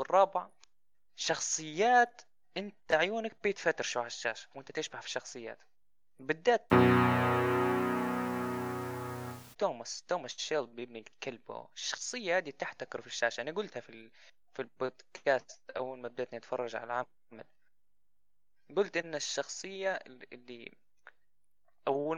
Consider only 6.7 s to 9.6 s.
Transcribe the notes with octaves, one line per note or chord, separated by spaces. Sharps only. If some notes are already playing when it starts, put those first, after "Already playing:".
F#2 B2